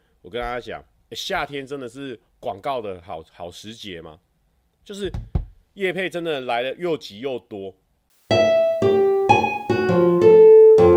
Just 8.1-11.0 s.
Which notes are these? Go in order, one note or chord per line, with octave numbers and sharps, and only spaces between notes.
E5
G4
G#5
F#4
F3
A4
F2